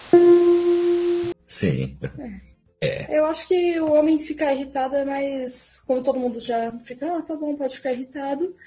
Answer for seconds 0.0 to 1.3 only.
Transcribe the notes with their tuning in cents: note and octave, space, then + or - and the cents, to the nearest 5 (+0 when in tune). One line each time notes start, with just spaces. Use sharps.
F4 -5